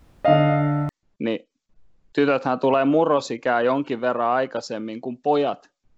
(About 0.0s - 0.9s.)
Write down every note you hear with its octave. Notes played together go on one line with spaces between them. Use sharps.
D3 D#5 F5